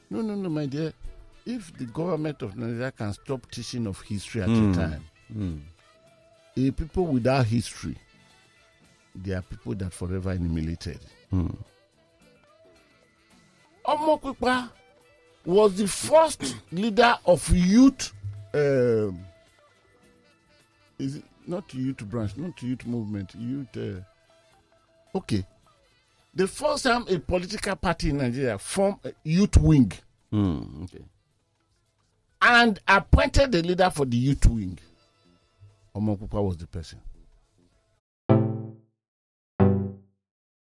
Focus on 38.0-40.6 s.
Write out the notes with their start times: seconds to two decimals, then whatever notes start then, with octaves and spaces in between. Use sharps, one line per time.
38.29 A2 C3
39.60 G2 B2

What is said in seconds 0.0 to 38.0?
No, no, no, my dear. If the government of Nigeria can stop teaching of history at Mm. a time, Mm. a people without history, they are people that forever in the military. Mm. Omokupa was the first leader of youth. Um, is it not youth branch, not youth movement, youth. Uh, okay, the first time a political party in Nigeria formed a youth wing Mm. Okay. and appointed the leader for the youth wing. Omokupa was the person,